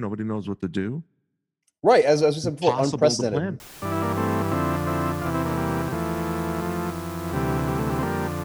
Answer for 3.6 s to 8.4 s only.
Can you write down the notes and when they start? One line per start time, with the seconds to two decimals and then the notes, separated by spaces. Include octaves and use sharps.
3.82 G2 E3 D4
3.92 E4
4.02 A#3 D4
4.17 A3 C4
4.52 F2 D3 C4 E4
4.87 C4 E4
5.22 E2 C3 E3 D4 F4
5.34 C4 E4
5.45 A#3 D4
5.51 A3
5.57 G3 A#3
5.87 G3
5.92 E2 E3 F3 A3
6.62 F2 E3
7.32 D2 C3 E3 G3
7.68 G3
7.79 A3
7.90 G3
7.99 C4
8.02 F2 D3 G3 A#3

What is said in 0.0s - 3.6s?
Nobody knows what to do. Right, as, as we said before, Impossible to plan unprecedented.